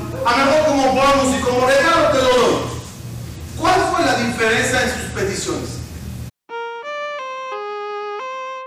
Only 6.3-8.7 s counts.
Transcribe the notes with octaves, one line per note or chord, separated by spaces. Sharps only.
A#4
D5
C5
G#4
C5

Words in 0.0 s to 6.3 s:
A lo mejor como bonus y como regalo te lo doy. ¿Cuál fue la diferencia en sus peticiones?